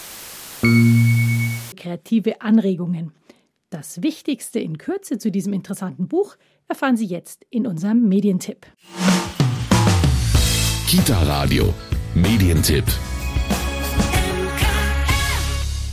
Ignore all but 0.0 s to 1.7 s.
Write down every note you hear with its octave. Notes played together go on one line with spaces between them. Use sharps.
A#2 C#7